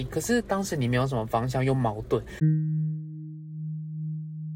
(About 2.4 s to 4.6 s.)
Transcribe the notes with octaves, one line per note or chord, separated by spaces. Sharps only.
D#3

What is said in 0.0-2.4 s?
可是当时你没有什么方向，又矛盾，